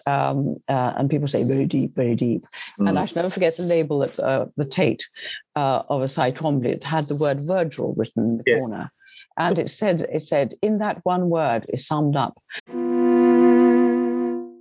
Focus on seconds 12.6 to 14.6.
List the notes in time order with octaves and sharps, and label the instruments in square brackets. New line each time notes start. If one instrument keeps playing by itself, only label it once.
[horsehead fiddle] B3 F4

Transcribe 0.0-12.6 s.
Um, uh, and people say very deep, very deep. Mm. And I shall never forget a label at uh, the Tate uh, of a Cy Twombly. It had the word Virgil written in the corner. And it said, it said, in that one word is summed up